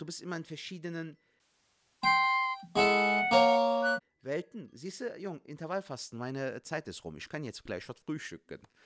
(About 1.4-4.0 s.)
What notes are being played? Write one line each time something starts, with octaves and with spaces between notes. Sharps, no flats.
G5 C6
G#3 E4 A4 F#5
A#3 A#4 C#5
F#6